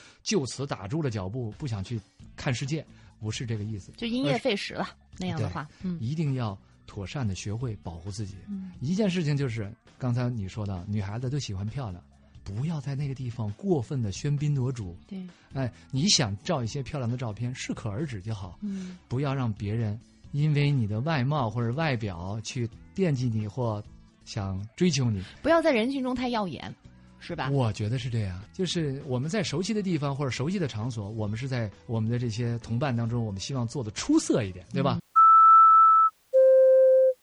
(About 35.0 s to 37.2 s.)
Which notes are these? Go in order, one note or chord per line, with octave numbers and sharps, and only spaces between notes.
E6
C5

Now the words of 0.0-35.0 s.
就此打住了脚步，不想去看世界，不是这个意思。就因噎废食了那样的话，嗯，一定要妥善的学会保护自己。一件事情就是刚才你说的，女孩子都喜欢漂亮，不要在那个地方过分的喧宾夺主。对，哎，你想照一些漂亮的照片，适可而止就好，嗯，不要让别人因为你的外貌或者外表去惦记你或想追求你。不要在人群中太耀眼，是吧？我觉得是这样，就是我们在熟悉的地方或者熟悉的场所，我们是在我们的这些同伴当中，我们希望做的出色一点，对吧？